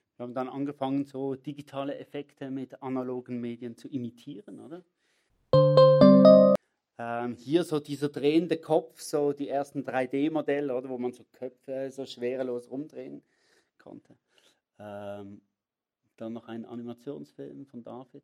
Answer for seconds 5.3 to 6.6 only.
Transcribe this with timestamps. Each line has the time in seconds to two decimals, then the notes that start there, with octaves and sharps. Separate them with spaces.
5.53 D3 C5
5.77 C5
6.01 G3 C4 D5
6.25 D#5